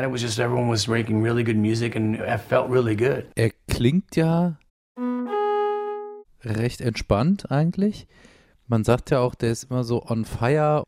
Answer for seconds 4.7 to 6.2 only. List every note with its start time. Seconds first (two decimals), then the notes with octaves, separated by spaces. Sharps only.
4.98 B3
5.28 G#4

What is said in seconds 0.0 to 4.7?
It was just everyone was making really good music and it felt really good. Er klingt ja